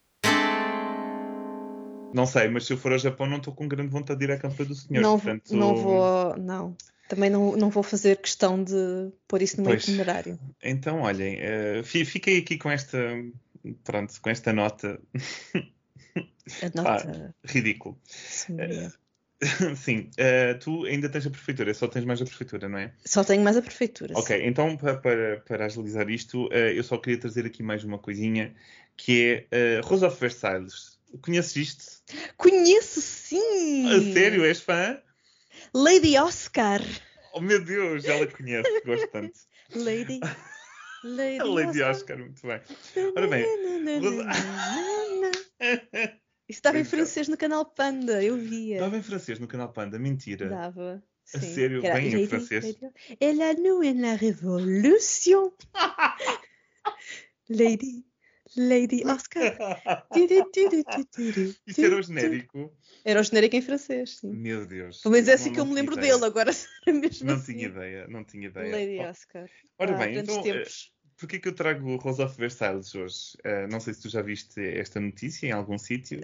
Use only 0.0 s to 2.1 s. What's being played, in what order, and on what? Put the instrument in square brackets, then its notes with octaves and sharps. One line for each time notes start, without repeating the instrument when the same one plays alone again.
[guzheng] G#3 A3 C4 D4 A4